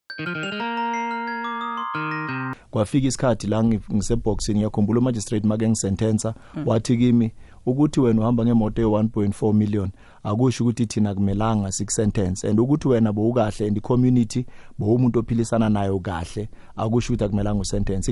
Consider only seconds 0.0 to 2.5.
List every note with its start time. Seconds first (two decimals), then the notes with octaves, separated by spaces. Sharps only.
0.10 G6
0.19 D#3
0.26 F3 F6
0.35 D#3
0.43 G3 F7
0.52 G#3
0.60 A#3 A#5
0.77 A#5
0.94 C7
1.11 F6
1.27 G#6
1.44 D6
1.61 D#6
1.77 C6
1.95 D#3 F6
2.11 A#6
2.29 C3 G6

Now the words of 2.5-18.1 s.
kwafika isikhathi la ngiseboxing ngiyakhumbula magistrate make ngisentenza mm. wathi kimi ukuthi wena uhamba ngemoto ye1.4 million akusho ukuthi thina kumelanga sik sentence and ukuthi wena bowukahle and community bowumuntu ophilisana nayo kahle akusho ukuthi akumelanga usentence.